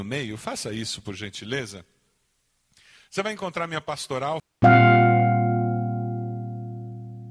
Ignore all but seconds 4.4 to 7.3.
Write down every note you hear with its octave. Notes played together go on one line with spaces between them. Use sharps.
A#2 G3 C4 F4 F5 F#5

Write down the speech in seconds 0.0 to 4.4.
meio, faça isso por gentileza. Você vai encontrar minha pastoral